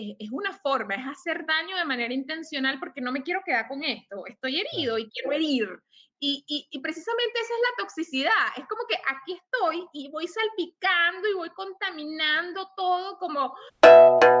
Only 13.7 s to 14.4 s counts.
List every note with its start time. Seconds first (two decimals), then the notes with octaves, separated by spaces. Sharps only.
13.83 B2 E5
14.22 B2